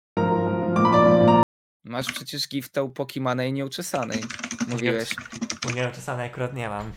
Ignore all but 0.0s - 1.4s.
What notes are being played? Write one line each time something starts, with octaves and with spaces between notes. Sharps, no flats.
F3 A#4 A#5
F3
F3
F3
A#2 D6
B5
F3 D5 D6
F3
A#2
A#5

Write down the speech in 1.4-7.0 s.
Masz przecież gifta u Pokimanej nieuczesanej. Mówiłeś. Nieuczesanej akurat nie mam.